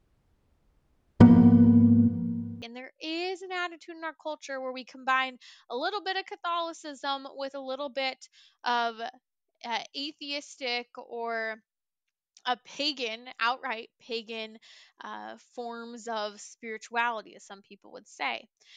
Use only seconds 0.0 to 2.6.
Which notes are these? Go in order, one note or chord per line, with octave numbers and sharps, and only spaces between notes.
G#2 F3 A#3 B3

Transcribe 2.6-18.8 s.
And there is an attitude in our culture where we combine a little bit of Catholicism with a little bit of uh, atheistic or a pagan, outright pagan uh, forms of spirituality, as some people would say.